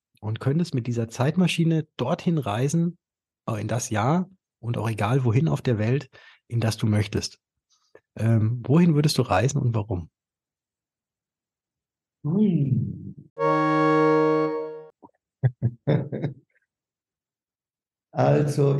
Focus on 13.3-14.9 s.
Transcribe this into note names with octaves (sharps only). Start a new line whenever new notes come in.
D#3 A#4 C#5